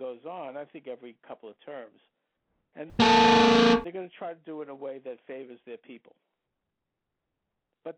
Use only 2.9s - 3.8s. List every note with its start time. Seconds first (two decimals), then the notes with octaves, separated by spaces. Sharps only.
3.00 A#3 A4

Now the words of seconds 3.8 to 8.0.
they're going to try to do it in a way that favors their people. But